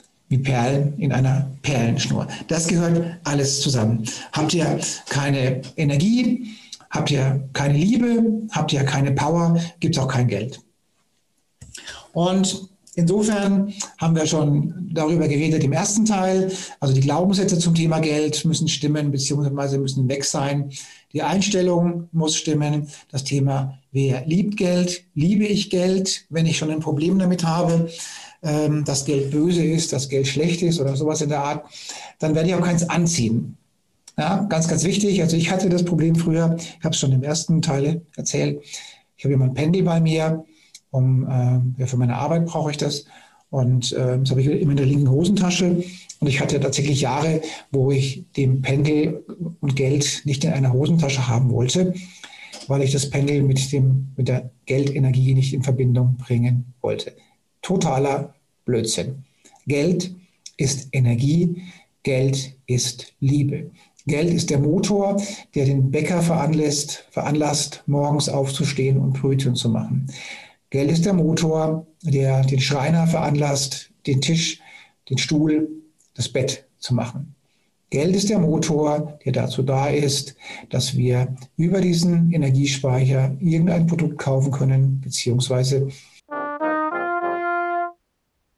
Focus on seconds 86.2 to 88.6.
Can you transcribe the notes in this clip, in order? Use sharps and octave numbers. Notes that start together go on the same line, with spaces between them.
F2 C3 D#3 D4
G2 F3 A#3 D#4
A#2 F3 G#3 C4 F4
F2 C3 G3 F4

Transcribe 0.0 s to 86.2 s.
wie Perlen in einer Perlenschnur. Das gehört alles zusammen. Habt ihr keine Energie, habt ihr keine Liebe, habt ihr keine Power, gibt es auch kein Geld. Und insofern haben wir schon darüber geredet im ersten Teil. Also die Glaubenssätze zum Thema Geld müssen stimmen, beziehungsweise müssen weg sein. Die Einstellung muss stimmen. Das Thema, wer liebt Geld? Liebe ich Geld, wenn ich schon ein Problem damit habe? ähm, dass Geld böse ist, dass Geld schlecht ist oder sowas in der Art, dann werde ich auch keins anziehen. Ja, ganz, ganz wichtig. Also ich hatte das Problem früher, ich habe es schon im ersten Teil erzählt. Ich habe immer ein Pendel bei mir, um äh, für meine Arbeit brauche ich das. Und äh, das habe ich immer in der linken Hosentasche. Und ich hatte tatsächlich Jahre, wo ich den Pendel und Geld nicht in einer Hosentasche haben wollte, weil ich das Pendel mit, dem, mit der Geldenergie nicht in Verbindung bringen wollte totaler Blödsinn. Geld ist Energie, Geld ist Liebe. Geld ist der Motor, der den Bäcker veranlasst, veranlasst, morgens aufzustehen und Brötchen zu machen. Geld ist der Motor, der den Schreiner veranlasst, den Tisch, den Stuhl, das Bett zu machen. Geld ist der Motor, der dazu da ist, dass wir über diesen Energiespeicher irgendein Produkt kaufen können, beziehungsweise